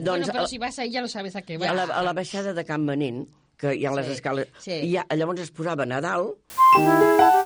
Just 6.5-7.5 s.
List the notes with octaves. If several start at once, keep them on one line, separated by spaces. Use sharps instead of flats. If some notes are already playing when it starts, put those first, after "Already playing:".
C6
D#3 G4 E7
E4
G#4
F#5 A5
G4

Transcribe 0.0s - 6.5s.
Doncs bueno, pero el- si vas ahí ya lo sabes a qué a vas. la, a la baixada de Can Manent, que hi ha les Sí, escales, sí. i ja, llavors es posaven a dalt,